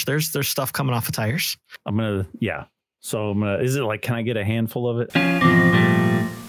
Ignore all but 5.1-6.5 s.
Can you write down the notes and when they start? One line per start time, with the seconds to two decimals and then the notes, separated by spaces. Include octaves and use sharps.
5.15 F3 C#4 F4
5.41 G#2 B2 E3 F3 C4 D6 A#6
5.73 A#2 G3 A3